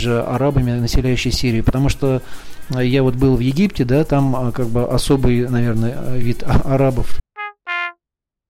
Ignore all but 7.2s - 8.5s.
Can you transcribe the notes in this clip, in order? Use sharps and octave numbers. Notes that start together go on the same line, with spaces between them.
G#4
F4